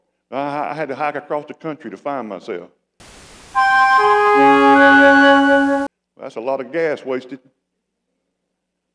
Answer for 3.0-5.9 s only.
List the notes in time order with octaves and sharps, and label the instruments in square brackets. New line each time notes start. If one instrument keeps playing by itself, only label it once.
[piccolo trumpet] G5 [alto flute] C6
[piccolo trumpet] G#4
[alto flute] C#4
[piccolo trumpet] F#6